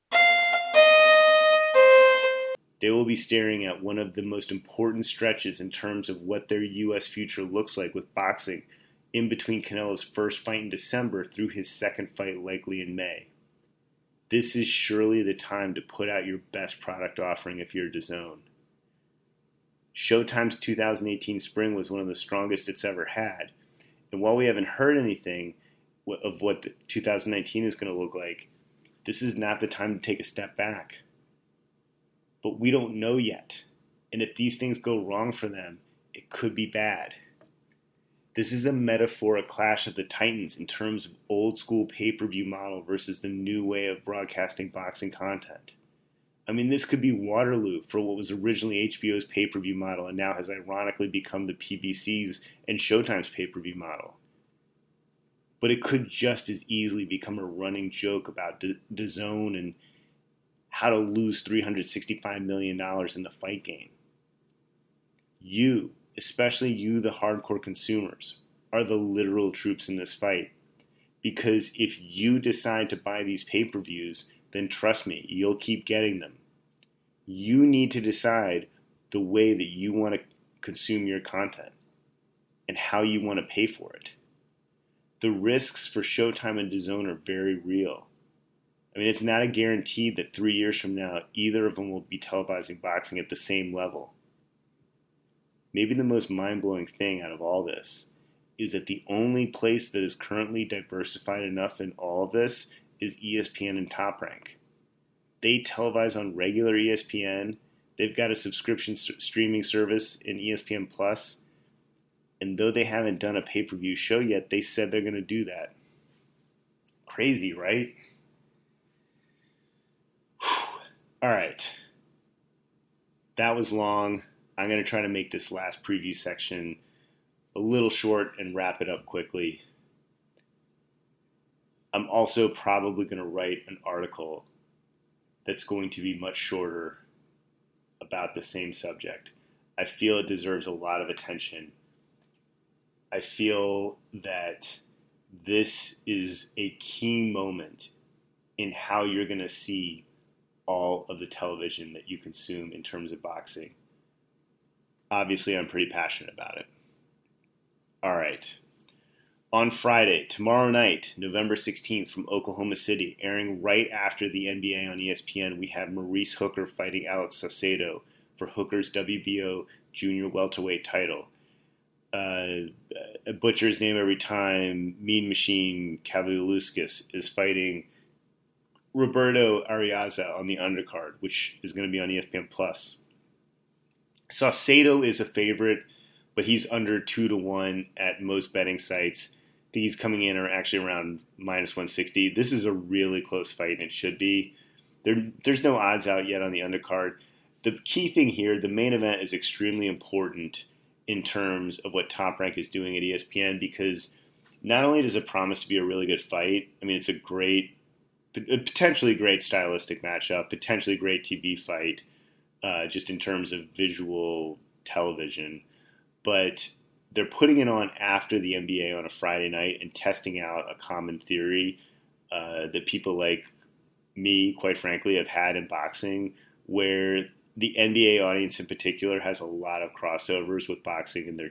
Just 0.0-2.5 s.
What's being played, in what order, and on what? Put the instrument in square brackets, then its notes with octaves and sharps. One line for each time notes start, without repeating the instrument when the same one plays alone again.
[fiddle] F5
D#5
C5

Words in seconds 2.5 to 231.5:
they will be staring at one of the most important stretches in terms of what their U.S. future looks like with boxing in between Canelo's first fight in December through his second fight likely in May. This is surely the time to put out your best product offering if you're DAZN. Showtime's 2018 spring was one of the strongest it's ever had. And while we haven't heard anything of what 2019 is going to look like, this is not the time to take a step back but we don't know yet. And if these things go wrong for them, it could be bad. This is a metaphor, a clash of the titans in terms of old school pay per view model versus the new way of broadcasting boxing content. I mean, this could be Waterloo for what was originally HBO's pay per view model and now has ironically become the PBC's and Showtime's pay per view model. But it could just as easily become a running joke about the, DAZN and how to lose $365 million in the fight game. You, especially you, the hardcore consumers, are the literal troops in this fight. Because if you decide to buy these pay per views, then trust me, you'll keep getting them. You need to decide the way that you want to consume your content and how you want to pay for it. The risks for Showtime and DAZN are very real. I mean, it's not a guarantee that three years from now, either of them will be televising boxing at the same level. Maybe the most mind blowing thing out of all this is that the only place that is currently diversified enough in all of this is ESPN and Top Rank. They televise on regular ESPN. They've got a subscription st- streaming service in ESPN Plus. And though they haven't done a pay per view show yet, they said they're going to do that. Crazy, right? All right. That was long. I'm going to try to make this last preview section a little short and wrap it up quickly. I'm also probably going to write an article that's going to be much shorter about the same subject. I feel it deserves a lot of attention. I feel that this is a key moment in how you're going to see all of the television that you consume in terms of boxing. Obviously, I'm pretty passionate about it. All right. On Friday, tomorrow night, November 16th, from Oklahoma City, airing right after the NBA on ESPN, we have Maurice Hooker fighting Alex Saucedo for Hooker's WBO junior welterweight title. Uh, name every time. Mean Machine Kavaliauskas is fighting Roberto Araiza on the undercard, which is going to be on ESPN Plus. Saucedo is a favorite, but he's under two to one at most betting sites. He's coming in or actually around minus 160. This is a really close fight, and it should be. There, there's no odds out yet on the undercard. The key thing here, the main event is extremely important in terms of what Top Rank is doing at ESPN because not only does it promise to be a really good fight, I mean, it's a great potentially great stylistic matchup, potentially great TV fight, uh, just in terms of visual television. But they're putting it on after the NBA on a Friday night and testing out a common theory uh, that people like me, quite frankly, have had in boxing, where the NBA audience in particular has a lot of crossovers with boxing and their